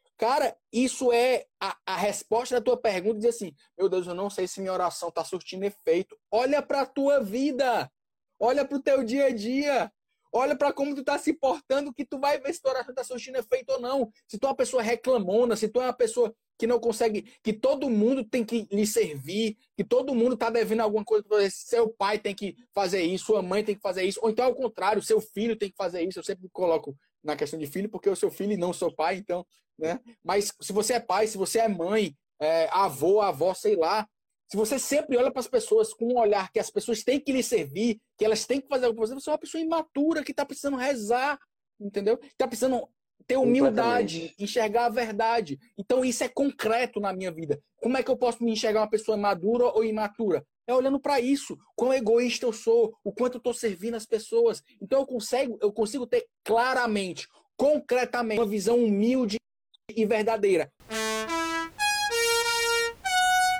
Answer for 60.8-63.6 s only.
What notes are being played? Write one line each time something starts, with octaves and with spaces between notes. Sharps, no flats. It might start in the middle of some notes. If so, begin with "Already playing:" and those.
A3
E4
G#5
A#4
A#4
F#5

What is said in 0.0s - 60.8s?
Cara, isso é a, a resposta da tua pergunta dizer assim, meu Deus, eu não sei se minha oração está surtindo efeito. Olha para a tua vida. Olha para o teu dia a dia. Olha para como tu tá se portando que tu vai ver se tua oração está surtindo efeito ou não. Se tu é uma pessoa reclamona, se tu é uma pessoa que não consegue, que todo mundo tem que lhe servir, que todo mundo está devendo alguma coisa para. Seu pai tem que fazer isso, sua mãe tem que fazer isso, ou então ao contrário, seu filho tem que fazer isso. Eu sempre coloco na questão de filho, porque eu sou filho e não sou pai, então, né? Mas se você é pai, se você é mãe, é, avô, avó, sei lá, se você sempre olha para as pessoas com um olhar que as pessoas têm que lhe servir, que elas têm que fazer algo para você, você é uma pessoa imatura que está precisando rezar, entendeu? Está precisando ter humildade, enxergar a verdade. Então isso é concreto na minha vida. Como é que eu posso me enxergar uma pessoa madura ou imatura? É olhando para isso, quão egoísta eu sou, o quanto eu estou servindo as pessoas. Então eu consigo, eu consigo ter claramente, concretamente, uma visão humilde e verdadeira.